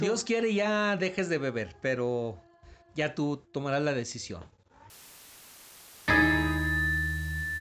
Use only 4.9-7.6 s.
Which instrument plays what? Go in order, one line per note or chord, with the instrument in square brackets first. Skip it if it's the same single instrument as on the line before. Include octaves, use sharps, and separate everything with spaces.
[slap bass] D#2 [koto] D#4 E4 G#4 [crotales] A6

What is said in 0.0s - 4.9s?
Dios quiere ya dejes de beber, pero ya tú tomarás la decisión.